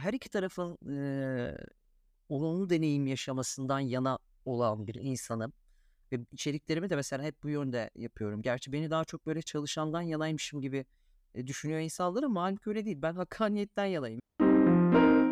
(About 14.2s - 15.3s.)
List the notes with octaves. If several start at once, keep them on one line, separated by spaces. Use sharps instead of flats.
G3 C4 D#4
F3
C4 D#4 A#4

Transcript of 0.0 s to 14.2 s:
her iki tarafın e, olumlu deneyim yaşamasından yana olan bir insanım. Ve içeriklerimi de mesela hep bu yönde yapıyorum. Gerçi beni daha çok böyle çalışandan yanaymışım gibi e, düşünüyor insanlar ama halbuki öyle değil. Ben hakkaniyetten yanayım.